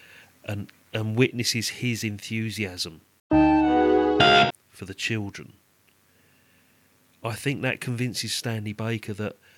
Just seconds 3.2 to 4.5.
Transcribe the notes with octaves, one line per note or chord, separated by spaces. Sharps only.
D2 D#4 G5 A5
B3 F#4 G#4 F#5
C#2 A#4 F5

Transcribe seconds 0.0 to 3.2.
and and witnesses his enthusiasm